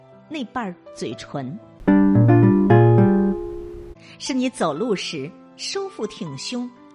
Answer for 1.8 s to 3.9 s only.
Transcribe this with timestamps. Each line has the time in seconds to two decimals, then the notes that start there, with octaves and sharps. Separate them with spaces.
1.88 G3 D4
2.15 A#2
2.28 D4 F4
2.43 G3
2.70 A#2 F4 G#4
2.98 G3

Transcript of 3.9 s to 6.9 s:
是你走路时收腹挺胸、